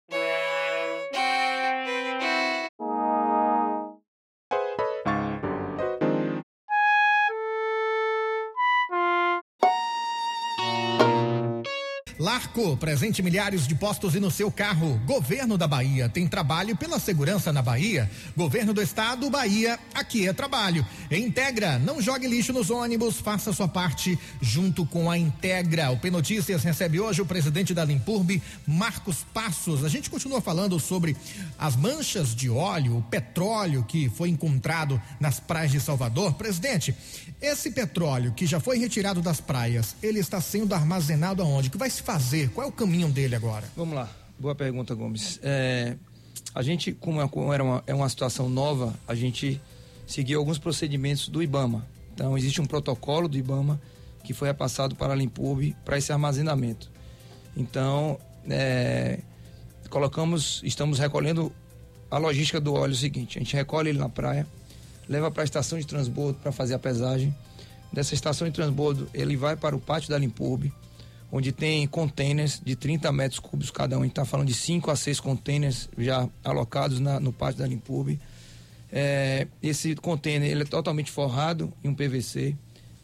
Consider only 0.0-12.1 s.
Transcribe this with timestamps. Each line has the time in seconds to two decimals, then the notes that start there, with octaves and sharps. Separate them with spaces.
0.11 E3 C#5
1.13 C4 F#4 G5
1.85 B4
2.20 E4 F#4
2.82 G#3 A#3 D#4 G#4
4.51 G#4 B4 C5 E5 F#5 G#5
4.79 A4 B4 C#5 D#5 B5
5.05 C#2 G#2 F5 C#6 A6
5.43 G1 F#2 D3 G4
5.79 F#4 B4 C5 D#5
6.01 D#3 F3 G#3 C4 D4 D#4
6.71 G#5
7.30 A4
8.57 B5
8.92 F4
9.63 F#5 A#5
10.59 A#2 F#4
10.99 B2 D#4 A#4
11.66 C#5